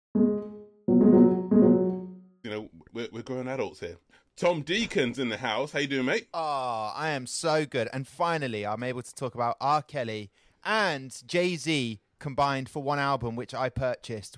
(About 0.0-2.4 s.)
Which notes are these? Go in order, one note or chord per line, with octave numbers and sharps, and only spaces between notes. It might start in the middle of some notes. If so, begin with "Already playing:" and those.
G#3
F#3
G#3
F#3
G#3
F#3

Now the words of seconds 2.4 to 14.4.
you know we're, we're grown adults here. Tom Deacon's in the house. How you doing, mate? Oh, I am so good. And finally, I'm able to talk about R. Kelly and Jay Z combined for one album, which I purchased,